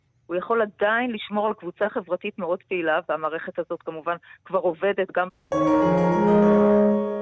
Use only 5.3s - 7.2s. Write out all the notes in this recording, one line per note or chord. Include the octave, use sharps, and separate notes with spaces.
D#3 C#5
A#4
F3 G#4
A#4
G#3 A#4
D#5
C#5